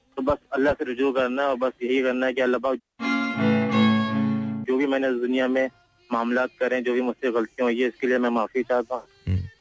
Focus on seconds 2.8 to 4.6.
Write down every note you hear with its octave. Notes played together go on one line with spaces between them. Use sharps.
A#3 C#4 F4
A2 C#3 E3
A2 C#5
A2 C#3